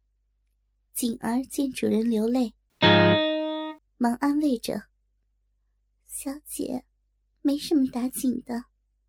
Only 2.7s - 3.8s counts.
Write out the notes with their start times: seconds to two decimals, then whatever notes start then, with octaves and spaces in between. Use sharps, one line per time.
2.83 G#2 F3 G#3 D#4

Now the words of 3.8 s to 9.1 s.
忙安慰着：“小姐，没什么打紧的，